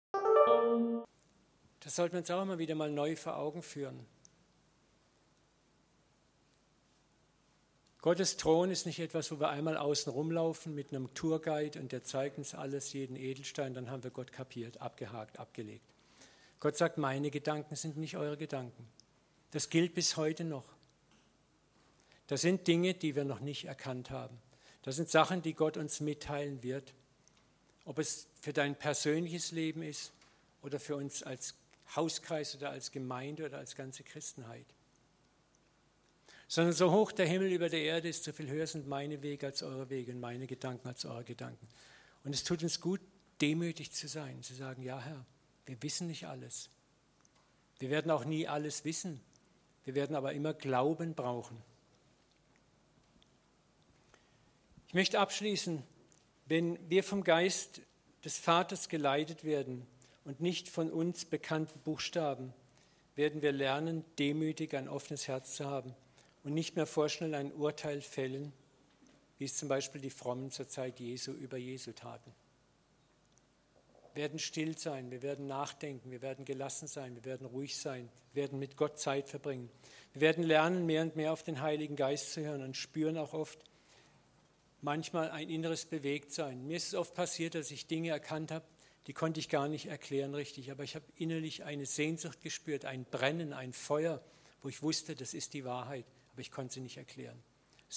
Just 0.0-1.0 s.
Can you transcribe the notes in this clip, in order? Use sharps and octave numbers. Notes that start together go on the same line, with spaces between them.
G4
A4
D5
A#3